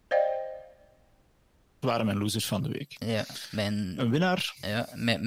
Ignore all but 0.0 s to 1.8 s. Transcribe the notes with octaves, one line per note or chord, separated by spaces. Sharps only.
C5 D5 D#5 F5 G5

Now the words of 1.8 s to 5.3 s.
waren mijn losers van de week. Ja, mijn, een winnaar? Ja, mijn,